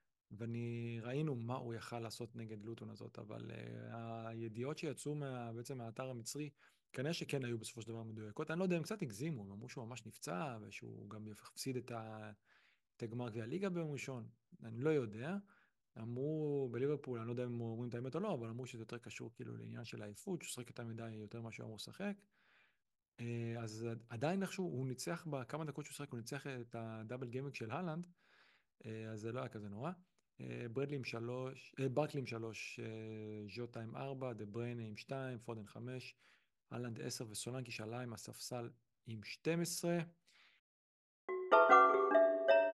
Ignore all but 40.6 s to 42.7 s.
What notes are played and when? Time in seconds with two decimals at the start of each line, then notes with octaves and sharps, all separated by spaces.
41.29 F#4
41.52 E4 G#4 B4 E5 A5 C#6
41.69 C#4 F#4 B4 F#5 D6
41.90 G4 G#4
42.11 D4 E5
42.48 C#5 E5 A#5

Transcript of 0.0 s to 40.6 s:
ואני ראינו מה הוא יכל לעשות נגד לוטון הזאת, אבל uh, הידיעות שיצאו מה, בעצם מהאתר המצרי, כנראה שכן היו בסופו של דבר מדויקות. אני לא יודע, הם קצת הגזימו, הם אמרו שהוא ממש נפצע, ושהוא גם יפסיד את, ה... את הגמר גביע הליגה ביום ראשון. אני לא יודע. אמרו בליברפול, אני לא יודע אם הם אומרים את האמת או לא, אבל אמרו שזה יותר קשור כאילו לעניין של העייפות, שהוא שחק יותר מדי יותר ממה שהוא אמור לשחק. אז עדיין איכשהו, הוא ניצח בכמה דקות שהוא שחק, הוא ניצח את ה double gameweek של הלנד, אז זה לא היה כזה נורא. ברדלי עם שלוש, ברקלי עם שלוש, ז'וטה עם ארבע, דה בריינה עם שתיים, פודן חמש, הלנד עשר וסולנקי שעלה עם הספסל עם 12.